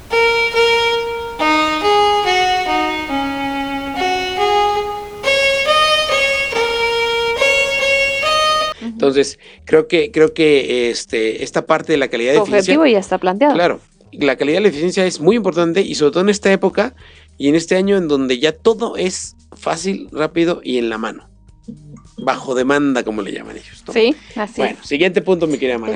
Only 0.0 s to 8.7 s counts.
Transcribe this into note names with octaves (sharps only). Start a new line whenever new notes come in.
A#4
A#4
D#4
G#4
F#4
D#4
C#4
F#4
G#4
C#5
D#5
C#5
A#4
C#5
C#5
D#5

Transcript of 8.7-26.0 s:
Entonces, creo que, creo que este, esta parte de la calidad de eficiencia. objetivo ya está planteado. Claro, la calidad de la eficiencia es muy importante y sobre todo en esta época y en este año en donde ya todo es fácil, rápido y en la mano. Bajo demanda, como le llaman ellos. ¿no? Sí, así Bueno, siguiente punto, mi querida María.